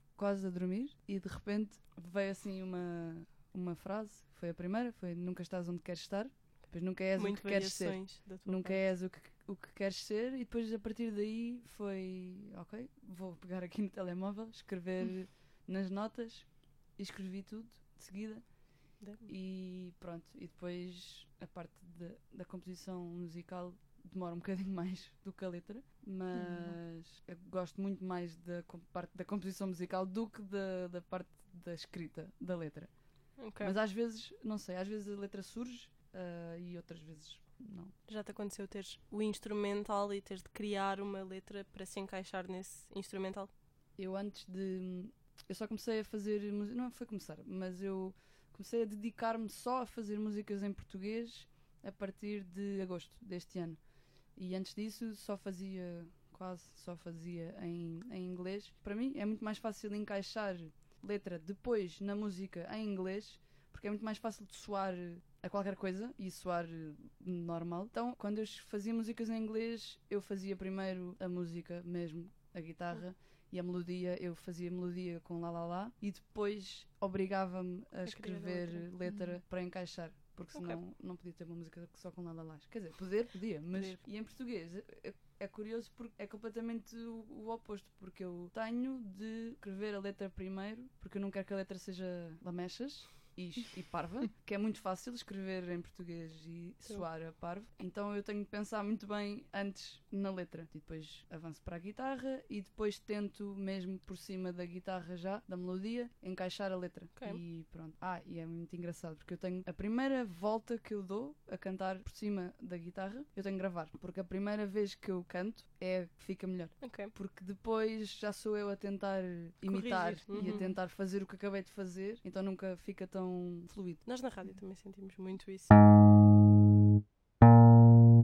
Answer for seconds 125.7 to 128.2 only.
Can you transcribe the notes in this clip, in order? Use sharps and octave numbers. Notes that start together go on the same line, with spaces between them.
G#2
A#2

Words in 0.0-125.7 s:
quase a dormir e de repente veio assim uma, uma frase, foi a primeira, foi nunca estás onde queres estar, depois nunca és muito o que queres ser, nunca parte. és o que, o que queres ser e depois a partir daí foi, ok, vou pegar aqui no telemóvel, escrever nas notas e escrevi tudo de seguida. E pronto, e depois a parte da, da composição musical demora um bocadinho mais do que a letra, mas eu gosto muito mais da parte da composição musical do que da, da parte da escrita da letra. Ok. Mas às vezes, não sei, às vezes a letra surge ah, e outras vezes não. Já te aconteceu teres o instrumental e teres de criar uma letra para se encaixar nesse instrumental? Eu antes de. Eu só comecei a fazer. Não foi começar, mas eu comecei a dedicar-me só a fazer músicas em português a partir de agosto deste ano. E antes disso só fazia, quase só fazia em, em inglês. Para mim é muito mais fácil encaixar letra depois na música em inglês, porque é muito mais fácil de soar a qualquer coisa e soar normal. Então, quando eu fazia músicas em inglês, eu fazia primeiro a música mesmo, a guitarra, e a melodia, eu fazia melodia com lá lá lá, e depois obrigava-me a escrever letra. letra, para encaixar. Porque senão não podia ter uma música só com lá lá lá. Quer dizer, poder, podia, mas. Poder. E em português é, é curioso porque é completamente o, o oposto. Porque eu tenho de escrever a letra primeiro, porque eu não quero que a letra seja lamechas e, e parva, que é muito fácil escrever em português e soar a parvo. Então eu tenho de pensar muito bem antes na letra. E depois avanço para a guitarra e depois tento, mesmo por cima da guitarra já, da melodia, encaixar a letra. Ok. E pronto. Ah, e é muito engraçado porque eu tenho a primeira volta que eu dou a cantar por cima da guitarra, eu tenho que gravar. Porque a primeira vez que eu canto é que fica melhor. Ok. Porque depois já sou eu a tentar imitar Corrigir. e a Uhum. tentar fazer o que acabei de fazer, então nunca fica tão fluido. Nós na rádio também sentimos muito isso.